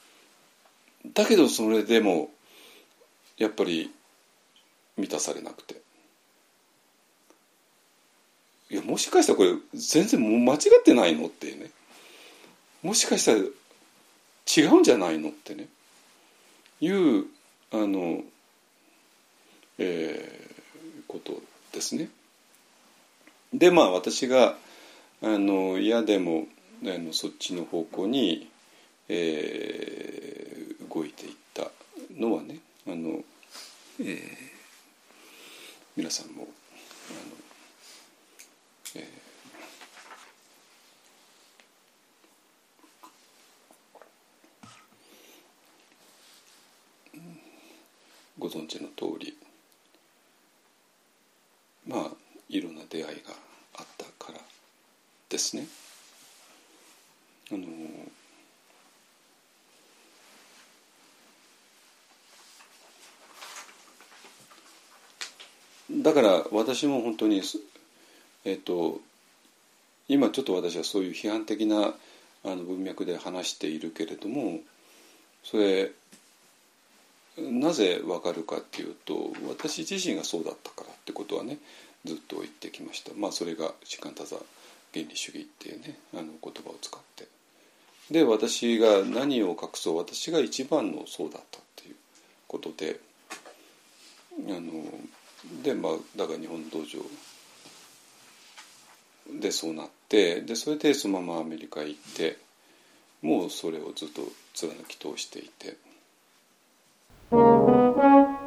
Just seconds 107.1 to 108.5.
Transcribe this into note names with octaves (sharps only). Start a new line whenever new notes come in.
D#2 C#3 G#3 A#3
B3
C#4